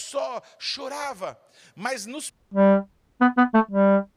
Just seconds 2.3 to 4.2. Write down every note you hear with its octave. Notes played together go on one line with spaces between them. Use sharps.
G3
B3
B3
A3
G3